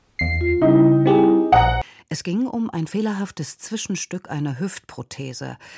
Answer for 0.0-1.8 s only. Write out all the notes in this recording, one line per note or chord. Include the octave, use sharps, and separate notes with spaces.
E2 C7
F4
C#3 G3 D#4 E4
C4 G4 G#4
A#1 C5 F#5 A#5